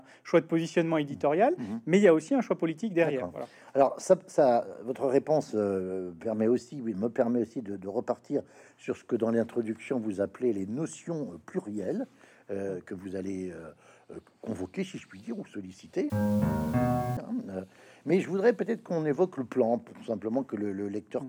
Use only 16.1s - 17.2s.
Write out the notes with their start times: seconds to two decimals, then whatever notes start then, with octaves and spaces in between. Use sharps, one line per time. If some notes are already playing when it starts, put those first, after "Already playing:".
16.12 G#2
16.42 D#2
16.74 B2